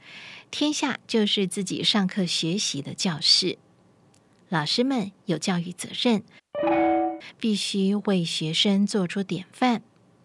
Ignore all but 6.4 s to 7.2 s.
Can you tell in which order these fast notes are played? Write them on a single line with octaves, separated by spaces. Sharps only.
D5 D#5 E4 G#5 F#5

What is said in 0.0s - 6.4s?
天下就是自己上课学习的教室，老师们有教育责任，